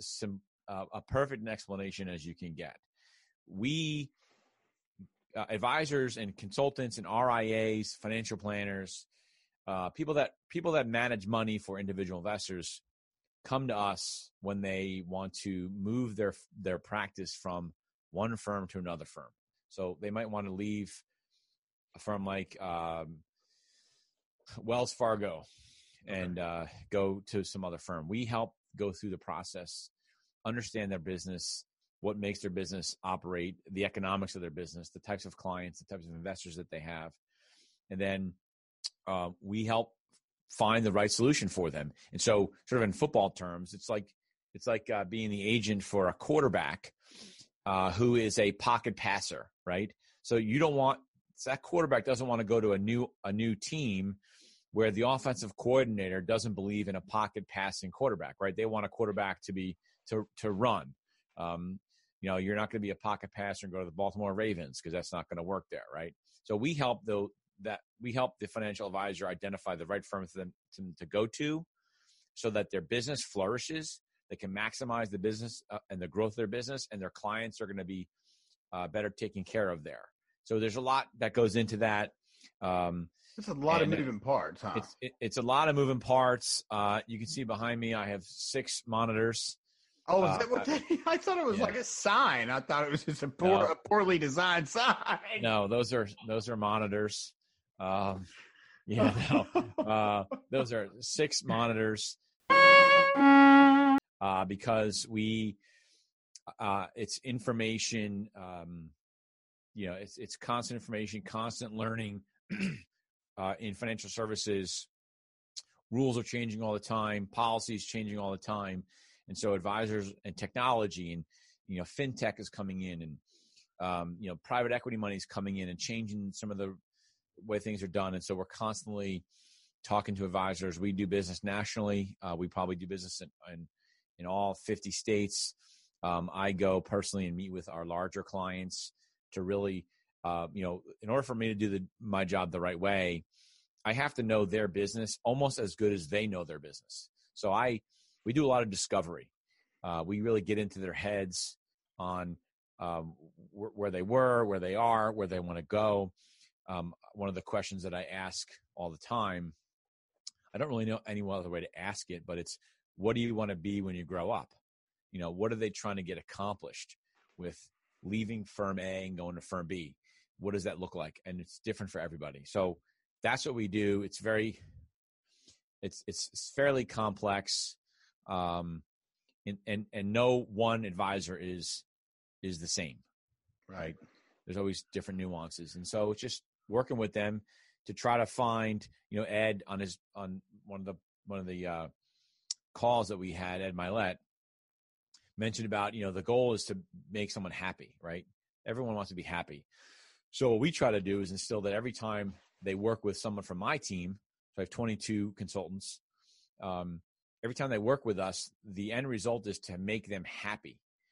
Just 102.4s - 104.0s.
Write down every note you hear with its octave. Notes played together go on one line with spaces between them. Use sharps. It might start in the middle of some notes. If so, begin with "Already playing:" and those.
C#5
C#4